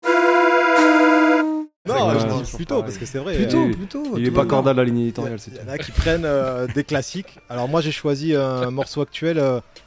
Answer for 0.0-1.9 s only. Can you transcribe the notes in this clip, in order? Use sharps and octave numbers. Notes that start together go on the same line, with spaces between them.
E4 F4 B4 F5
D#4